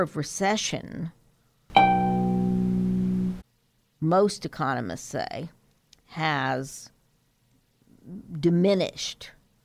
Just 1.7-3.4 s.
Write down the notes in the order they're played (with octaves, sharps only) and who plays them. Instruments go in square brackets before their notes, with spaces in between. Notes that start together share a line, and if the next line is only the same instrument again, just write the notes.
[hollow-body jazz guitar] B1 G5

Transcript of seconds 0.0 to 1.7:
of recession